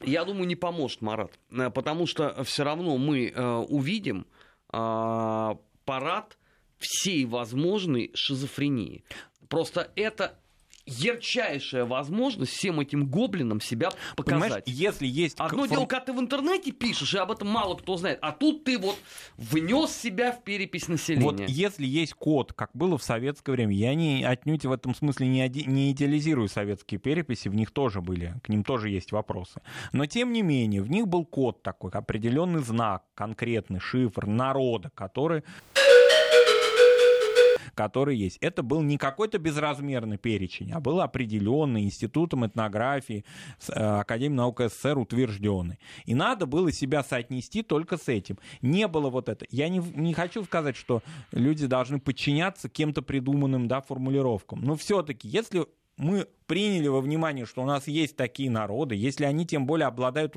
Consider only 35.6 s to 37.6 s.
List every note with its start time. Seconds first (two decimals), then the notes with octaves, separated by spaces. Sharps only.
35.76 C#5
35.89 B4
36.10 D#5
36.32 B4
36.47 A4
36.61 A4
36.77 B4
36.98 B4
37.21 A4
37.36 B4